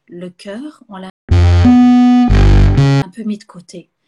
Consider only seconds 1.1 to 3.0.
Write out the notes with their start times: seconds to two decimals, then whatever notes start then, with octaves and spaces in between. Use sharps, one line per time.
1.31 F2
1.64 B3
2.30 G1
2.77 C#3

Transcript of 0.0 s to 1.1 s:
le cœur, on l'a